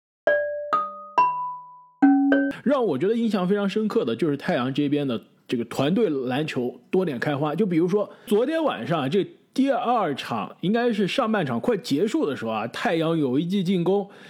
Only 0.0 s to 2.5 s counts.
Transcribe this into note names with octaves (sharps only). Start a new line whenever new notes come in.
D5
D#6
B5
C#4
C#5